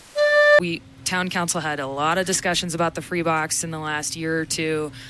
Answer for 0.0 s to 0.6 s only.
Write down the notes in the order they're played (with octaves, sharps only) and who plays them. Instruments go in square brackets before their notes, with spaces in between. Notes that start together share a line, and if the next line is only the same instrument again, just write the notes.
[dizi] D5